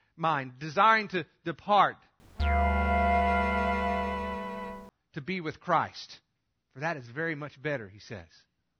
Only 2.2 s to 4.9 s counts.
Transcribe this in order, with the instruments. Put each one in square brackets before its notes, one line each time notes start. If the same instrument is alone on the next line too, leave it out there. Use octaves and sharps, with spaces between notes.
[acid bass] D2 [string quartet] G3 A3 B4 [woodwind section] F5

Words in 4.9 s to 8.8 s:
to be with Christ. For that is very much better, he says.